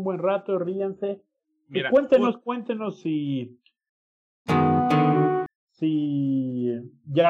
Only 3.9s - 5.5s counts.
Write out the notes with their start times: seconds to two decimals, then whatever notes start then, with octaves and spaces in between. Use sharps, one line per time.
4.49 F#2 D#3 G#3 B3
4.90 D3 D#3
5.14 F#4